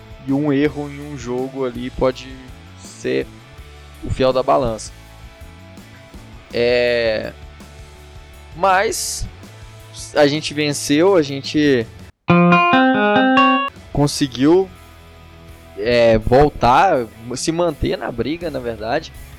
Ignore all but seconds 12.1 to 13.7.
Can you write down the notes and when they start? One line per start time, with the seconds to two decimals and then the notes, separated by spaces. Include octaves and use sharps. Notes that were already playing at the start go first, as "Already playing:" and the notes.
12.30 F3
12.52 F4
12.73 C4
12.94 G#3
13.16 C4
13.37 C#5